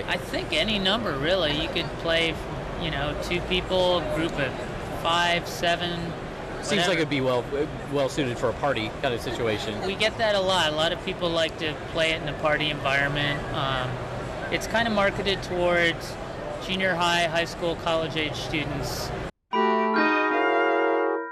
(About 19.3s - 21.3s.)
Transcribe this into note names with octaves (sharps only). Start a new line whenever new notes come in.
A3 F#4 G4 B5 D7
D#4 F#4 G#4 D#5 F6 G6 A#6
E4 A#4 C#5 F5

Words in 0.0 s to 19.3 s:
I think any number really. You could play, you know, two people, group of five, seven. Seems like it'd be well well suited for a party kind of situation. We get that a lot. A lot of people like to play it in a party environment. Um, it's kind of marketed towards junior high, high school, college age students.